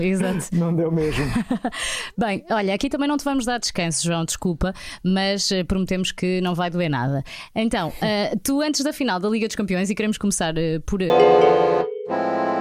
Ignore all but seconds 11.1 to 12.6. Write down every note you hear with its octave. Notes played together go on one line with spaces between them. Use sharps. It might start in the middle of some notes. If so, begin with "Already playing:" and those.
Already playing: E2 D3 F3 B3 B4
G#4
A4
A2 F3 G#3 C4 E4